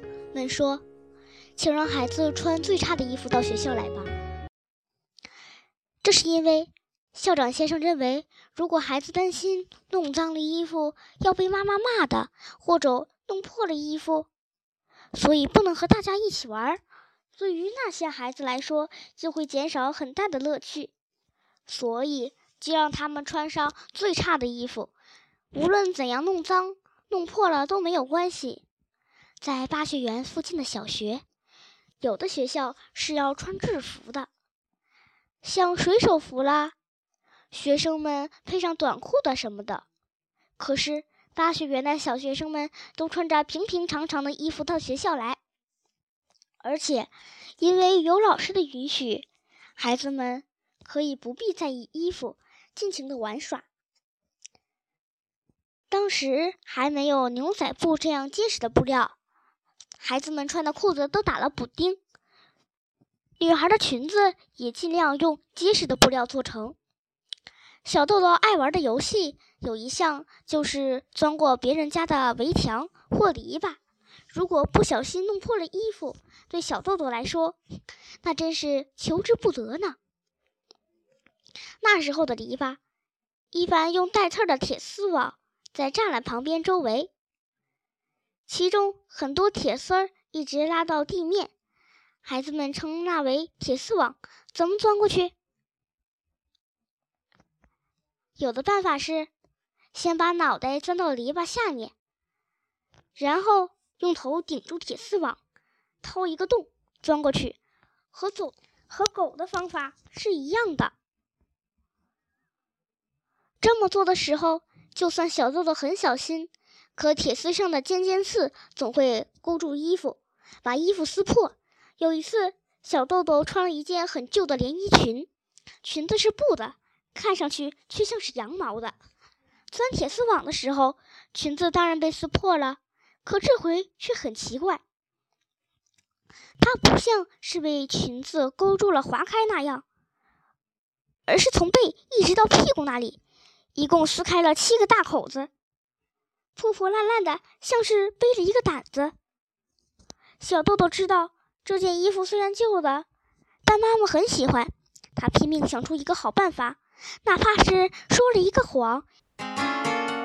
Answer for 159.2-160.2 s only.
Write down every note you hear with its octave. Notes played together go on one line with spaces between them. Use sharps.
G#3 C4
A3 C#4 D4 E4 F4
A#3 F4 A4
F#5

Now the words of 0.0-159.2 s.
们说：“请让孩子穿最差的衣服到学校来吧。”这是因为校长先生认为，如果孩子担心弄脏了衣服要被妈妈骂的，或者弄破了衣服，所以不能和大家一起玩。对于那些孩子来说，就会减少很大的乐趣。所以就让他们穿上最差的衣服，无论怎样弄脏、弄破了都没有关系。在巴学园附近的小学，有的学校是要穿制服的，像水手服啦，学生们配上短裤的什么的。可是巴学园的小学生们都穿着平平常常的衣服到学校来，而且因为有老师的允许，孩子们。可以不必在意衣服，尽情的玩耍。当时还没有牛仔布这样结实的布料，孩子们穿的裤子都打了补丁，女孩的裙子也尽量用结实的布料做成。小豆豆爱玩的游戏有一项就是钻过别人家的围墙或篱笆，如果不小心弄破了衣服，对小豆豆来说，那真是求之不得呢。那时候的篱笆，一般用带刺的铁丝网在栅栏旁边周围，其中很多铁丝儿一直拉到地面，孩子们称那为铁丝网。怎么钻过去？有的办法是，先把脑袋钻到篱笆下面，然后用头顶住铁丝网，掏一个洞钻过去，和走和狗的方法是一样的。这么做的时候，就算小豆豆很小心，可铁丝上的尖尖刺总会勾住衣服，把衣服撕破。有一次，小豆豆穿了一件很旧的连衣裙，裙子是布的，看上去却像是羊毛的。钻铁丝网的时候，裙子当然被撕破了，可这回却很奇怪，它不像是被裙子勾住了划开那样，而是从背一直到屁股那里。一共撕开了七个大口子，破破烂烂的，像是背着一个胆子。小豆豆知道这件衣服虽然旧了，但妈妈很喜欢。她拼命想出一个好办法，哪怕是说了一个谎，